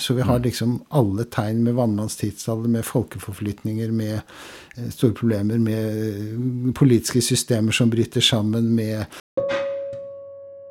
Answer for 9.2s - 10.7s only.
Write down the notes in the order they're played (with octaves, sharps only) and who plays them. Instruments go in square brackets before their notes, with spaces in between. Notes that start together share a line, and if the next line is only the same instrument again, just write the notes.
[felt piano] C#5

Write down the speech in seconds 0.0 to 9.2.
Så vi har mm. liksom alle tegn med vannmannstidsalder, med folkeforflytninger, med Eh, store problemer med eh, politiske systemer som bryter sammen, med